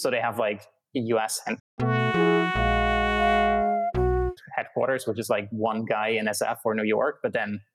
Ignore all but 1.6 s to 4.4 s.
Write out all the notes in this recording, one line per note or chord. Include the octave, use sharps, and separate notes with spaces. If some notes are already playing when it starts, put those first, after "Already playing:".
B2 A3 F#4
F3 E4 G#4
A#1 G#3 F5
F5
B1 F#4